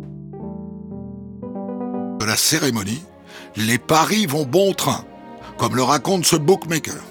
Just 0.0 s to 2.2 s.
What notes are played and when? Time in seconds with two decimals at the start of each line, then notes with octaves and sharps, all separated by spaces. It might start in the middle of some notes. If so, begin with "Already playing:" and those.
Already playing: D2 D3 G3 E4
0.33 G4
0.39 E2 E3 G3 A3 A4
0.91 E2 B2 G3
1.42 A2 G3 B3 B4
1.55 G3 G4
1.68 B3 B4
1.81 B3 B4
1.94 A2 G3 B3 B4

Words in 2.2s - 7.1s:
la cérémonie, les paris vont bon train, comme le raconte ce bookmaker.